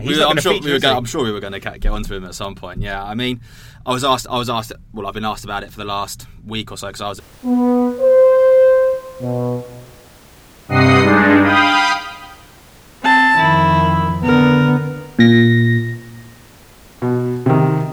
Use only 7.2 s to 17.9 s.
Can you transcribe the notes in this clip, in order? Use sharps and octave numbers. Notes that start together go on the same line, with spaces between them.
B3
C5
B2
G2 C3 D#5 F#5 D#6 C7
G2 G#3 D4 D#4
F5 G5 B5 D#6
C4 A5
F2 D#3 E4
D3 B3 A#4
A#2 A#6
B2
C3 D#3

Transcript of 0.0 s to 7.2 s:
He's we were- I'm, sure feature, we were gonna, I'm sure we were going to get onto him at some point. Yeah, I mean, I was asked. I was asked. Well, I've been asked about it for the last week or so because I was